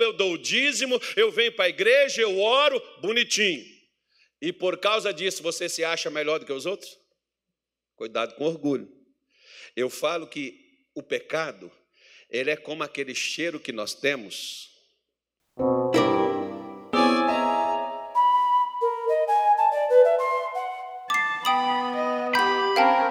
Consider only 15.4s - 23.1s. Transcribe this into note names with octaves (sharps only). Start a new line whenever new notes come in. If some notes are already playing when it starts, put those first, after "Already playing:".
B2 C4
G2 E4 A#4 D5
B3 C4 E4 G#4 C#5 D5 G#5 E6
D#5 E5 G#5 A#5
B5
A#4
D#5
G#5
A5
D5
B4
E5
C6
F#5
A5 D6 C7
B3 G5 B5 D#6 F#7
D#5
G4 B5 G6 F#7
C4 C#4 A#4 F5 G5 A5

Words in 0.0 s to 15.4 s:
eu dou o dízimo, eu venho para a igreja, eu oro, bonitinho. E por causa disso você se acha melhor do que os outros? Cuidado com orgulho. Eu falo que o pecado ele é como aquele cheiro que nós temos